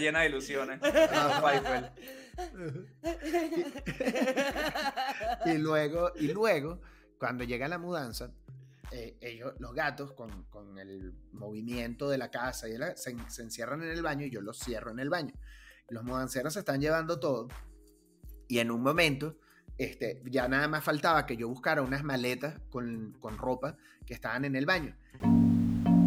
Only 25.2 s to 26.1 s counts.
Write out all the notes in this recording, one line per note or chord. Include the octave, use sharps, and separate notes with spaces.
G#2 F3 A#3 C#4
F3 A#3 C#4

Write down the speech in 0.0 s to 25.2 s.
llena de ilusiones. Y, luego, y luego, cuando llega la mudanza, eh, ellos, los gatos, con, con, el movimiento de la casa, y se, se, encierran en el baño y yo los cierro en el baño. Los mudanceros se están llevando todo Y en un momento, este, ya nada más faltaba que yo buscara unas maletas con, con ropa que estaban en el baño.